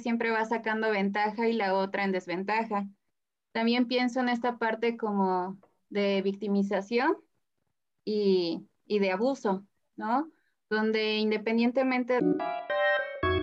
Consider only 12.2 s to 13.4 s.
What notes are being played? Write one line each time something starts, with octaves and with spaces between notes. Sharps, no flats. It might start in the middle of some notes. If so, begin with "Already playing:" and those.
F3 D4 D#4 F#4
E5 F5 G#5 B5 D6
D5 G5 C6 E6 G6 A#6
C#5
F2 D#4 F#4 E5 C#6 G#6